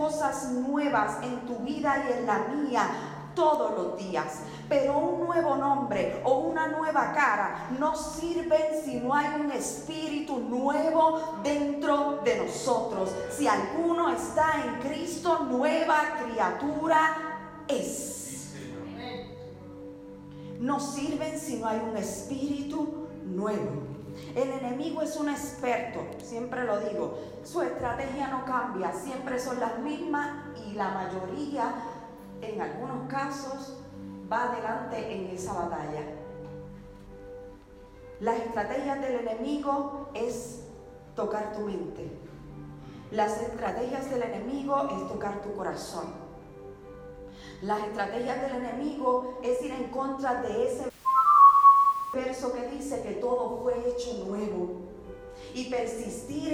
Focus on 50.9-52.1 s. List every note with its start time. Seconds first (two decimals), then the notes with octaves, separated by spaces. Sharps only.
51.06 C6
51.16 E6
51.25 D6
51.34 C#6